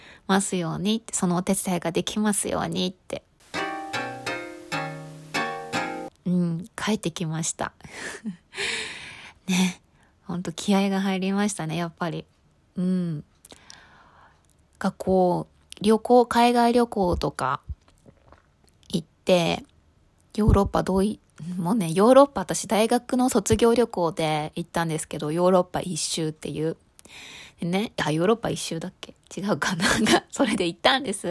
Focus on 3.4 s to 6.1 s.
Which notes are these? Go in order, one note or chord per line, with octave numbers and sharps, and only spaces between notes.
D#4 E4 F#4 G4 D5
B2 C#4 A4 G5
D#4 F4 C5
D#3 C#4 D#4 A4
A#3 F#4 A4 C#5 G5 A5
F3 C4 D#4 F4 G#4 A#4